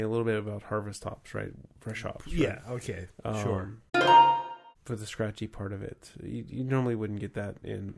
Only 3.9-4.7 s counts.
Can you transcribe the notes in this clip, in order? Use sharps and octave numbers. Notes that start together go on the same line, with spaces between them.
F4
C5
A#5